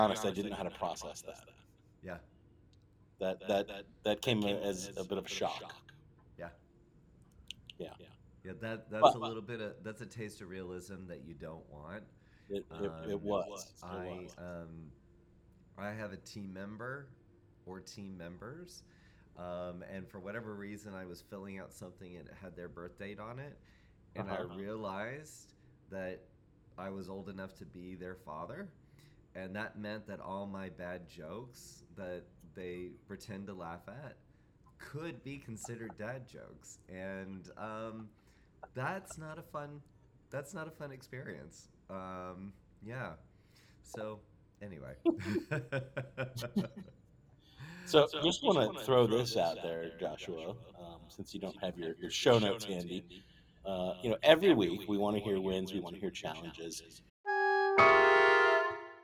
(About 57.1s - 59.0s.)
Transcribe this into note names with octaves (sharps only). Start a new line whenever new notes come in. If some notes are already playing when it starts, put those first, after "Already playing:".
G4 G#5
F4 G#4 A#4 E5 C#6 D#6 C#7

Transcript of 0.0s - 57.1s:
honest, I didn't know how to process that. Yeah, That that that came as a bit of a shock. yeah. Yeah. Yeah, that that's But- a little bit of that's a taste of realism that you don't want. It, it, Um, it was. I um, I have a team member or team members, um, and for whatever reason, I was filling out something and it had their birth date on it, and Uh-huh. I realized that I was old enough to be their father, and that meant that all my bad jokes that they pretend to laugh at could be considered dad jokes, and um, that's not a fun. That's not a fun experience. Um, yeah. So, anyway. So, just want to throw this out there, Joshua, um, since you don't have your, your show notes handy. Uh, you know, every week we want to hear wins, we want to hear challenges,